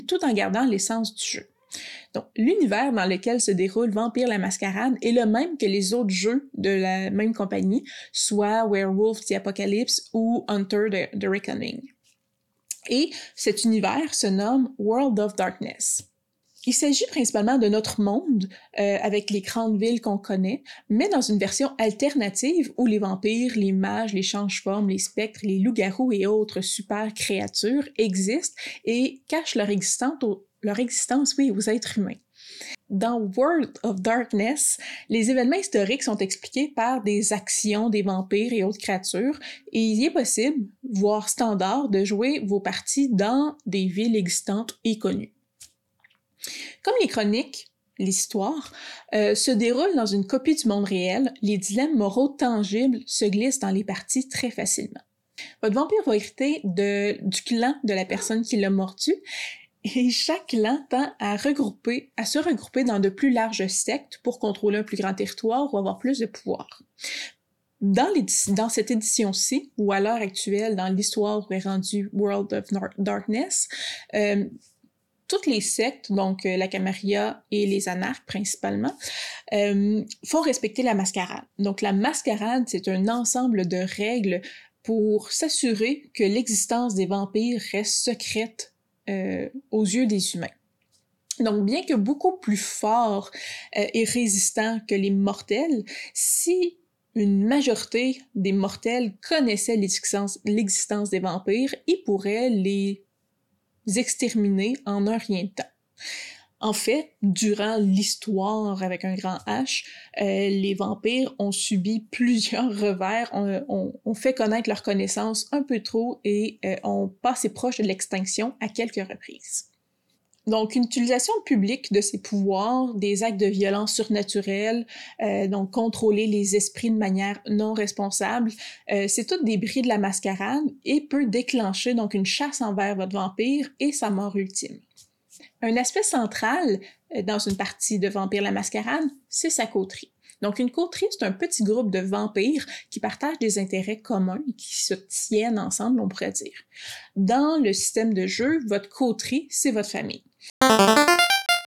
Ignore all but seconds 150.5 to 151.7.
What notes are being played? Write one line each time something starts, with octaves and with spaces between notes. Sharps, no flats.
C4
A3
G3
A3
D4
F4
F5
G5
F5